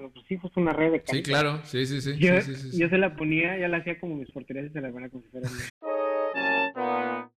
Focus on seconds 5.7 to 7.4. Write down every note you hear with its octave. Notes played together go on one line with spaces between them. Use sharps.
D#4 G#4 A4 C#5 D#5
C2 F#2 A#3 C#4 G#5 A5
A#2 B3 D#4